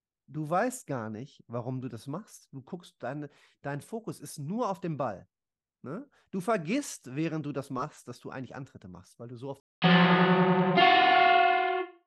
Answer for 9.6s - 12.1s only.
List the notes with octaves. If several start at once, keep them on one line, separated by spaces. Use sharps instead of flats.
F3 F#3
F4 F#4